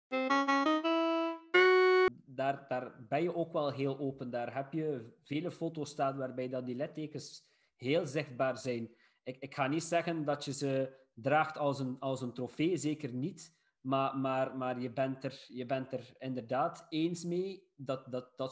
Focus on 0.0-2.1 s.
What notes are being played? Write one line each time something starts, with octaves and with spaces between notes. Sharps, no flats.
C4
C#4
C#4
D#4
E4
F#4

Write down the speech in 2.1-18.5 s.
daar, daar ben je ook wel heel open. Daar heb je vele foto's staan waarbij dat die littekens heel zichtbaar zijn. Ik, ik ga niet zeggen dat je ze draagt als een, als een trofee, zeker niet. Maar, maar, maar je, bent er, je bent er inderdaad eens mee dat, dat, dat